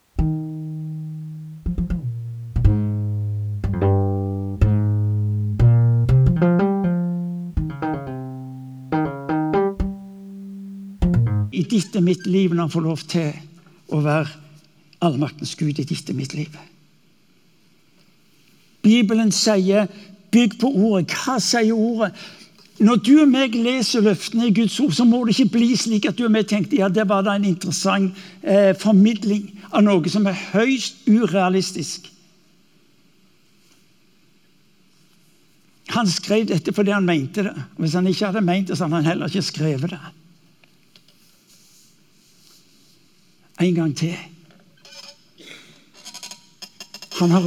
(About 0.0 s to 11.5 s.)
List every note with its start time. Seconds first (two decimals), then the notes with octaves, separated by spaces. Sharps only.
0.19 D#3
1.66 F3
1.78 F3
1.90 F3
2.02 A#2
2.56 A#2
2.64 G#2
3.64 G2
3.73 F2
3.81 G2
4.61 G#2
5.59 A#2
6.09 C3
6.26 F3
6.36 D#3
6.41 F3
6.59 G3
6.84 F3
7.57 D#3
7.69 C#3
7.82 D#3
7.93 C#3
8.07 C3
8.92 D#3
9.05 C#3
9.29 D#3
9.53 G3
9.80 G3
11.02 F3
11.14 A#2
11.26 G#2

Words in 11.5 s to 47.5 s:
i ditt og mitt liv når han får lov til å være allmaktens Gud i ditt og mitt liv. Bibelen sier 'bygg på ordet'. Hva sier ordet? Når du og meg leser løftene i Guds ord, så må det ikke bli slik at du og meg tenkte ja, det var da en interessant eh, formidling av noe som er høyst urealistisk. Han skrev dette fordi han mente det. Hvis han ikke hadde ment det, så hadde han heller ikke skrevet det. En gang til. Han har